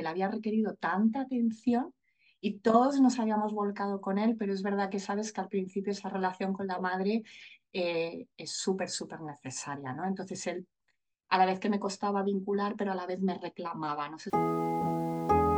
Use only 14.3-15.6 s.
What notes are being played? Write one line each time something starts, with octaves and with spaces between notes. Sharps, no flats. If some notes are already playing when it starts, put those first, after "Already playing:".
E3 B3 E4 G#4
E3 B3 E4
E2 D3 G#3 G#4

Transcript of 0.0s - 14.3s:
le había requerido tanta atención y todos nos habíamos volcado con él, pero es verdad que sabes que al principio esa relación con la madre eh, es súper, súper necesaria, ¿no? Entonces él, a la vez que me costaba vincular, pero a la vez me reclamaba, no sé